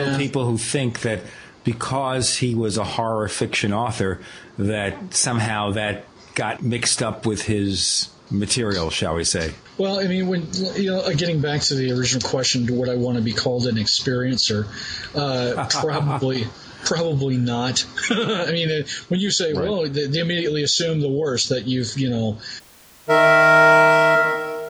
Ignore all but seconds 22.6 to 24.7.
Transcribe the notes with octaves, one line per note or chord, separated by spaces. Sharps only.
D#3 A#4 E5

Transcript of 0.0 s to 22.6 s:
still people who think that because he was a horror fiction author, that somehow that got mixed up with his material, shall we say? Well, I mean, when you know, getting back to the original question, do what I want to be called an experiencer? Uh, probably. Probably not. I mean, uh, when you say, right. well, they, they, immediately assume the worst that you've, you know,